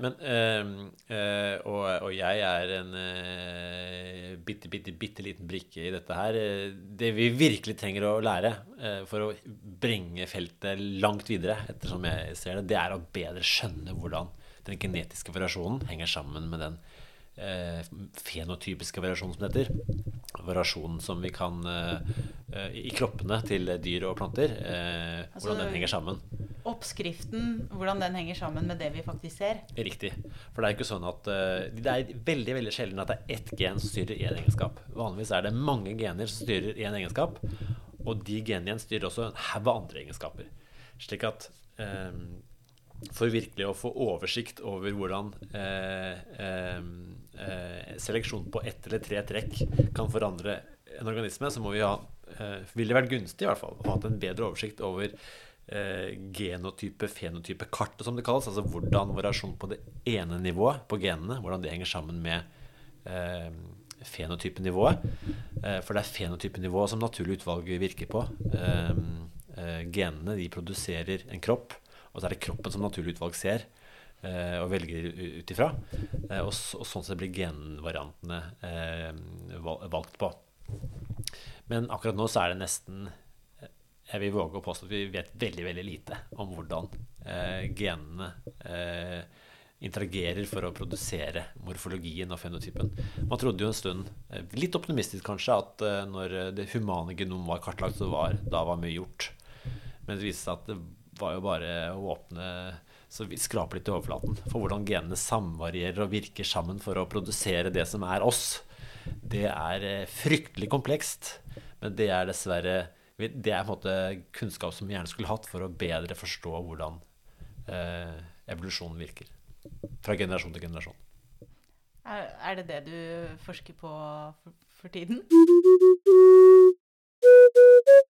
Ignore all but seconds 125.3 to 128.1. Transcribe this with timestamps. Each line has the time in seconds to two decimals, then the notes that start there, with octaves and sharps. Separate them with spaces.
125.31 E4
125.47 F4
125.64 F#4
125.80 F#4
126.06 G4
126.12 F#4
127.24 B4
127.56 B4
127.87 C#5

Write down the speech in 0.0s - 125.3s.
Men, um, og, og, jeg er en uh, bitte, bitte, bitte liten brikke i dette her. Det vi virkelig trenger å lære uh, for å bringe feltet langt videre, ettersom jeg ser det, det er å bedre skjønne hvordan den genetiske variasjonen henger sammen med den eh, fenotypiske variasjonen som det heter. Variasjonen som vi kan eh, i kroppene til dyr og planter. Eh, altså, hvordan den henger sammen. Oppskriften, hvordan den henger sammen med det vi faktisk ser. Riktig. For det er ikke sånn at eh, Det er veldig veldig sjelden at det er ett gen som styrer én egenskap. Vanligvis er det mange gener som styrer én egenskap, og de genene styrer også en haug av andre egenskaper. Slik at eh, for virkelig å få oversikt over hvordan eh, eh, eh, seleksjon på ett eller tre trekk kan forandre en organisme, så må vi ha eh, ville det vært gunstig i hvert fall å ha en bedre oversikt over eh, genotype, fenotype, kartet som det kalles. Altså hvordan variasjon på det ene nivået på genene, hvordan det henger sammen med eh, fenotypenivået. for det er fenotypenivået som naturlig utvalg virker på. genene de produserer en kropp og så er det kroppen som naturlig utvalg ser eh, og velger ut ifra. Eh, og, sånn sett blir genvariantene eh, valgt på. Men akkurat nå så er det nesten Jeg vil våge å påstå at vi vet veldig, veldig lite om hvordan genene interagerer for å produsere morfologien og fenotypen. Man trodde jo en stund, litt optimistisk kanskje, at når det humane genom var kartlagt, så var, da var mye gjort. Men det viste seg at det var jo bare å åpne så vi skraper litt i overflaten for hvordan genene samvarierer og virker sammen for å produsere det som er oss. Det er fryktelig komplekst, men det er dessverre det er på en måte kunnskap som vi gjerne skulle hatt for å bedre forstå hvordan eh, evolusjonen virker. Fra generasjon til generasjon. Er, er, det det du forsker på for, tiden?